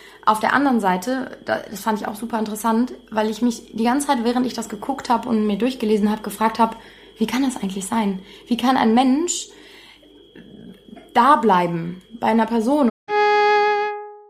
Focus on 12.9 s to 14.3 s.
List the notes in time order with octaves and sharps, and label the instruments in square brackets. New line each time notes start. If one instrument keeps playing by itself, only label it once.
[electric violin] G#4